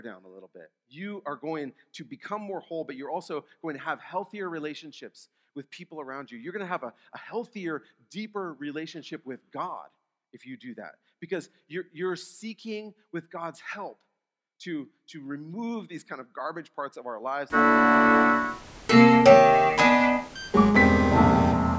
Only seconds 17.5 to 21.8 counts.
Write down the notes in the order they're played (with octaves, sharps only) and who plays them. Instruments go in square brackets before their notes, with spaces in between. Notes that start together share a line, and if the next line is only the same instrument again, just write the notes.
[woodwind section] A2 D3 A#3 D4 E4 F#4
[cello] C3 A#3 [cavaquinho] A4
[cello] D#3 [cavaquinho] G4 E5 [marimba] C#5
[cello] B3 D4 [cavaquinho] D#5 G#5 B5
[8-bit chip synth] G6
[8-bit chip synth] G#1 F#3 [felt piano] G#3 D6
[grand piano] E1 C4 B6 [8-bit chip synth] G2 D#3 G3
[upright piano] F1 A#1